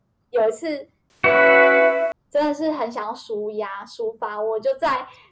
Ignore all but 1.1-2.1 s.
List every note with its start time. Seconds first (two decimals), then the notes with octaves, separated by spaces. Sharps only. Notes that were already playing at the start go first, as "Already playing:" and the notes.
1.24 C#4 E4 F#4 B4 E5